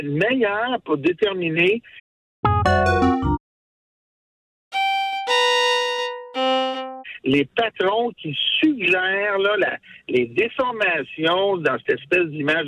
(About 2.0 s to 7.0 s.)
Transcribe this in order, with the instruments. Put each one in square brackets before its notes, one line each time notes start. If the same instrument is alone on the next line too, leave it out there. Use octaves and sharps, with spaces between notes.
[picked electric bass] F2 G#2 B2 [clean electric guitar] G#4
[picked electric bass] F#1 F2 G3 [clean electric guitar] F#4 [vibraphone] C5 E5 [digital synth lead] D5
[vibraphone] F4 A#4 [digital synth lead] B4
[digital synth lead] C4
[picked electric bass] F#1 C#2 F#3 [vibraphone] D4 F4 A#5
[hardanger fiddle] G5
B4 A#5
C4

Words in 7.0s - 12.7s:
les patrons qui suggèrent là, les déformations dans cette espèce d'image